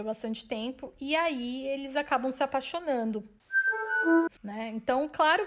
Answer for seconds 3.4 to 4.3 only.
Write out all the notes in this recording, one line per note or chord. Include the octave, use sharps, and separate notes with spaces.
G6
A4
F#6
E4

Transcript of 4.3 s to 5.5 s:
né? Então, claro